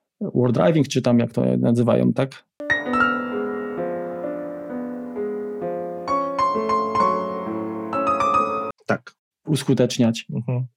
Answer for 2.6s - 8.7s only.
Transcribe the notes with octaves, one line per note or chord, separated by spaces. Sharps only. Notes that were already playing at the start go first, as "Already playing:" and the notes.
Already playing: D4
A#6
B3
E6
F6
G#3
F3
D4
B3
G#3
F3
C#4 C#6
C6
A3
C6
C6
F#3 C#6
A2
C#4 E6
D#6
D6
A3 D#6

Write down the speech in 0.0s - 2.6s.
word driving, czy tam jak to nazywają, tak?